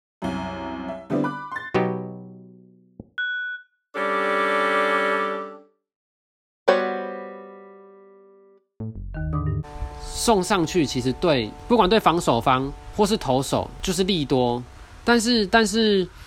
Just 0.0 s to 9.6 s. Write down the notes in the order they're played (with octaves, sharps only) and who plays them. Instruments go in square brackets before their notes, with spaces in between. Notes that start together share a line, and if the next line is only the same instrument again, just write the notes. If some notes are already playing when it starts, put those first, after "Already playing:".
[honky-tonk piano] C2 F#2
E5
D3 G3 B3 C4 E4 D5
B5 D6 F#6
C6 A6
[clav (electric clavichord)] B2 F#3 B3 D#4 G4
[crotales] F#6
[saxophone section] G3 C#4 D4 G4 A4
[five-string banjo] G3 B3 F#4 C5 C#5
[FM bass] A2
F#1
[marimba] D#2 D#3
[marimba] G#2 D6 D#6 [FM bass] D3
[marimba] G2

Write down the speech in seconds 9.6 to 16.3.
送上去其实对不管对防守方或是投手就是利多。但是但是